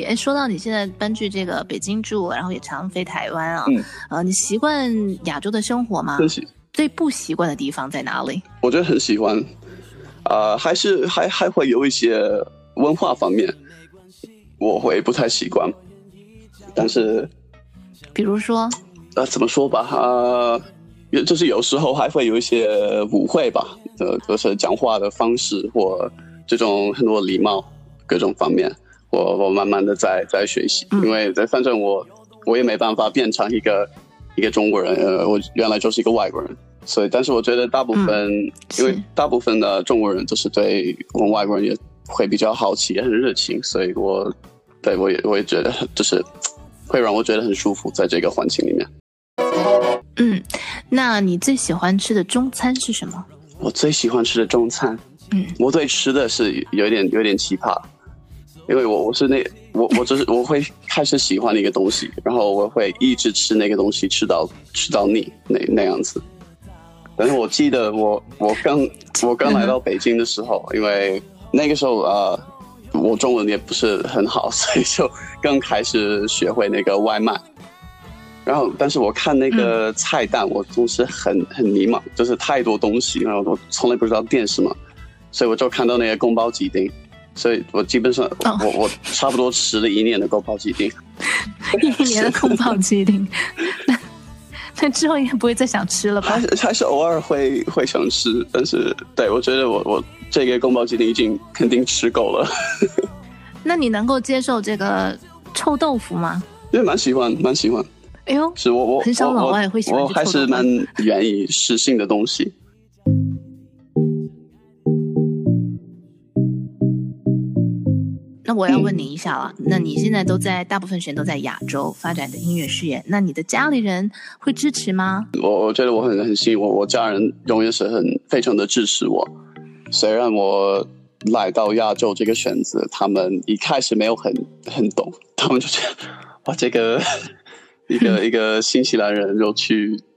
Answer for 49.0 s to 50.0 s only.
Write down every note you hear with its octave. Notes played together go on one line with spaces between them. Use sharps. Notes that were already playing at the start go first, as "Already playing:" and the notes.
B3 E4 C#5
B2 F3 D#4 E4
B2 G3
F#2 A#2 C#4